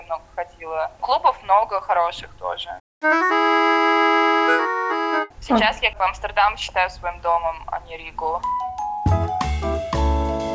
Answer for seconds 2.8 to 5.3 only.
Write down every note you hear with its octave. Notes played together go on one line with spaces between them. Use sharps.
D#4
E4
F#4
E4 G#4
B4
F#4 A#4
E4 G#4
D#4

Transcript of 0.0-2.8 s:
много ходила. Клубов много хороших тоже.